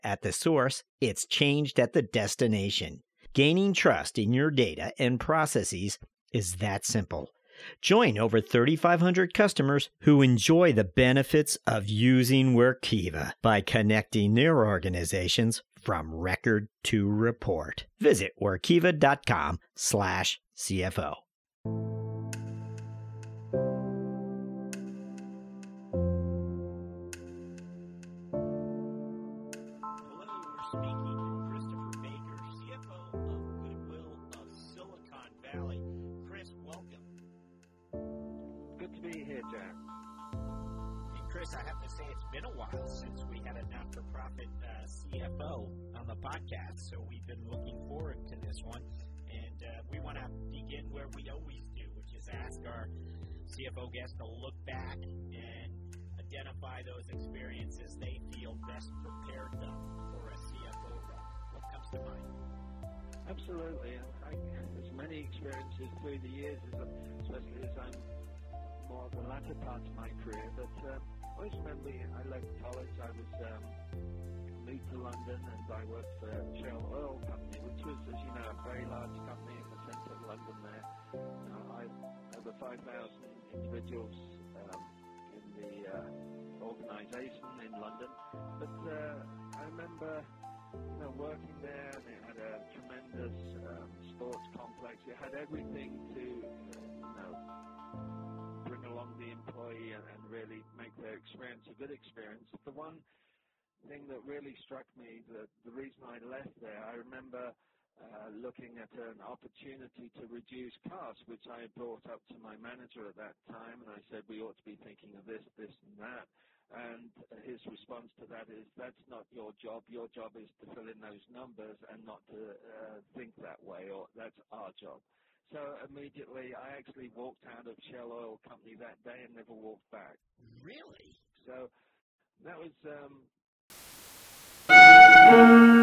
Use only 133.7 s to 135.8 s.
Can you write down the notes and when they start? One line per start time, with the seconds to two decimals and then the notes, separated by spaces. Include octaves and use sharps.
134.70 F#5
135.26 A#3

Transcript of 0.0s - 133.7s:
at the source, it's changed at the destination. Gaining trust in your data and processes is that simple. Join over 3,500 customers who enjoy the benefits of using Workiva by connecting their organizations from record to report. Visit workiva.com slash CFO. Many experiences through the years, especially as I'm more of the latter part of my career. But um, I always remember I left college, I was um, moved to London and I worked for Shell Oil Company, which was, as you know, a very large company in the centre of London there. Uh, I, over 5,000 individuals um, in the uh, organisation in London. But uh, I remember you know, working there, and it had a tremendous um, sports complex. It had everything to, you know, bring along the employee and, and really make their experience a good experience. The one thing that really struck me, the, the reason I left there, I remember uh, looking at an opportunity to reduce costs, which I brought up to my manager at that time, and I said we ought to be thinking of this, this, and that. And his response to that is, that's not your job. Your job is to fill in those numbers and not to uh, think that way, or that's our job. So immediately, I actually walked out of Shell Oil Company that day and never walked back. Really? So that was um,